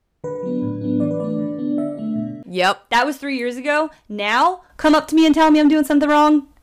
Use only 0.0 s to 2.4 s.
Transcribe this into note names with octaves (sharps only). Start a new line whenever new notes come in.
D3 B4
F#3 B3 D4
A2
F#3 B3 D4
E3 D5
B4
A3 D4 D5
D3
B3 D4
D3 E5
A3 D4
B2